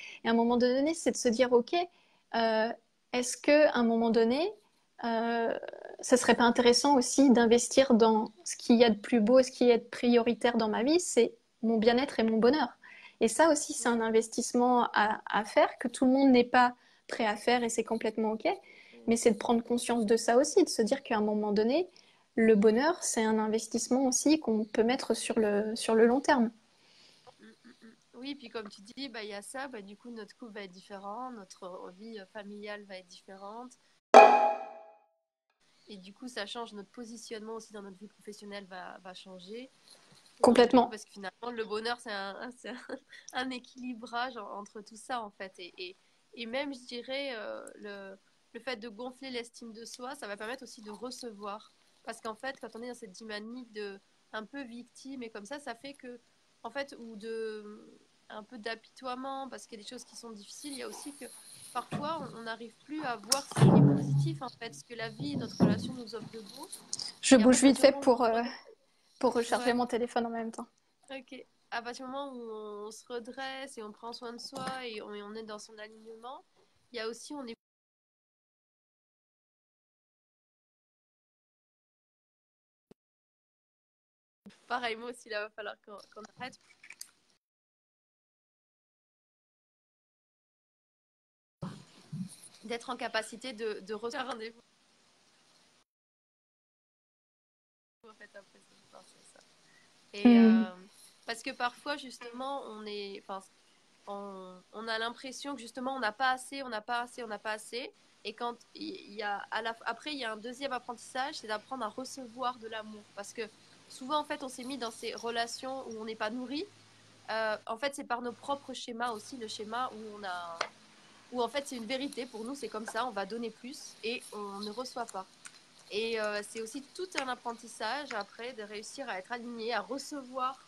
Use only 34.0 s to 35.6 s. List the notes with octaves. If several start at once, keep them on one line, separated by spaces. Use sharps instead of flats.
E5 G5 G#5